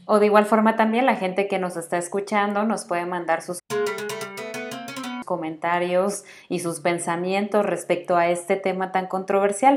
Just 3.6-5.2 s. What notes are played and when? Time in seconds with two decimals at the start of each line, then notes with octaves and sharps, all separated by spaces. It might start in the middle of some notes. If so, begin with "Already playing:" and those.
3.70 G#3 A#3
3.87 G3 A3
3.98 G#3
4.09 G3 A3
4.21 G3
4.37 A3 B3
4.54 A3 B3
4.71 A#3 C4
4.88 C#4
4.96 C4
5.03 B3 C#4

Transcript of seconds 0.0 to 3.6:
O de igual forma también la gente que nos está escuchando nos puede mandar sus